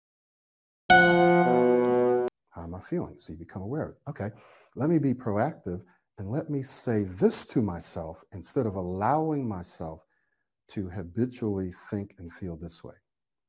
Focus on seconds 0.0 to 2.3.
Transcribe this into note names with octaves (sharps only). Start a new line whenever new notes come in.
F3 F#5
B2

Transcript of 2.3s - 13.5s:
How am I feeling? So you become aware of it. Okay, let me be proactive and let me say this to myself instead of allowing myself to habitually think and feel this way.